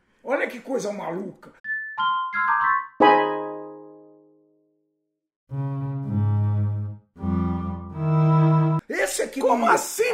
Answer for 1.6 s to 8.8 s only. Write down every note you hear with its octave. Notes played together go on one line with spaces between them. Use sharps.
A6
A5 C6 F6 G7
C6 E6 F6 G#6 C7
A5 A#5 D6 D#6 G6 G#6
C6 C#6 E6 G6 A6 B6
D#4 G#4 C5 D#5 G#5 B5
C#3
G#2
F2 G3
D#3 E4